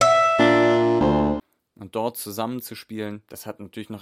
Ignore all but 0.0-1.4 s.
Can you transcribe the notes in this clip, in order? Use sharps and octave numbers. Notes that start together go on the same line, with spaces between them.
E5
A#2 D4
D2 C5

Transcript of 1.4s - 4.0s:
und dort zusammenzuspielen. Das hat natürlich noch